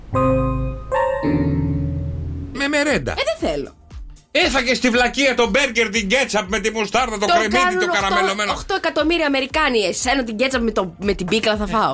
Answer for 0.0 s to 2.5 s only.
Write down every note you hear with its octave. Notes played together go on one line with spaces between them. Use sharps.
G#1 C3 C5 D#6
C5 C#5 A5 A#5
E2 B2 D3 D#3 C#4